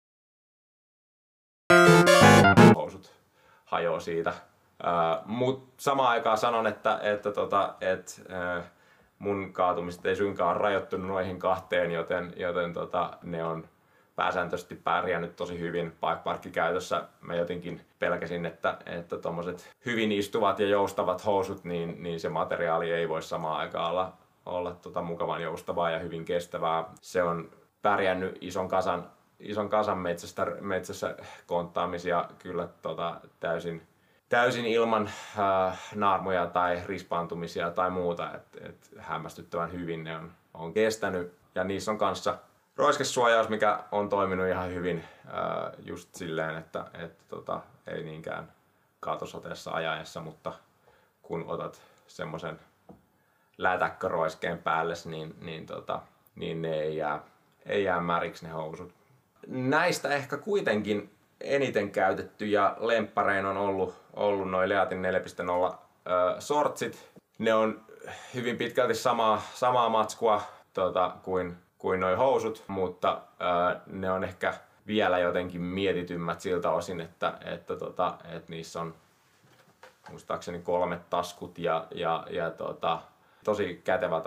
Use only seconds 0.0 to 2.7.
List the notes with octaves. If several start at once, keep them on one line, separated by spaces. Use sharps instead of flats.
F3 E5
E3 A4
F4 C#5 D5
G#1 B3 G#5
G2 F5
A#2 E3 F3 G#3 A4